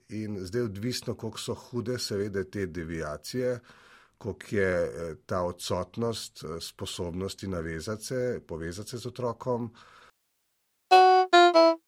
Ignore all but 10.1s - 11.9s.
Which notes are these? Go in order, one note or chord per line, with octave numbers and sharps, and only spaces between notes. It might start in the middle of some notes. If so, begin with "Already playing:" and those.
F#4
F4
E4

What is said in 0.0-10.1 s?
In zdaj, odvisno, koliko so hude, seveda, te devijacije, koliko je eh, ta odsotnost sposobnosti navezati se, povezati se z otrokom.